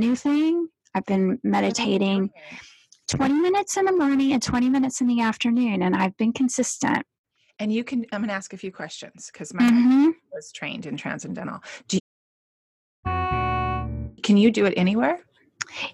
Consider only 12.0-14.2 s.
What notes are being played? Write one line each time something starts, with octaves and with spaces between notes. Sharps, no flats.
F2 F#4
D2 A#2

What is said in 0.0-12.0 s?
new thing. I've been meditating 20 minutes in the morning and 20 minutes in the afternoon, and I've been consistent. And you can, I'm going to ask a few questions because my Mhm. was trained in transcendental. Do,